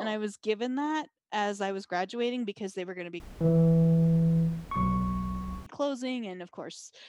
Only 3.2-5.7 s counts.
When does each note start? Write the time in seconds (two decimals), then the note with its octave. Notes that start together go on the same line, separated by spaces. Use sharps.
3.41 E3
4.71 B1 C#6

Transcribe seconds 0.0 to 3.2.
and I was given that as I was graduating because they were going to be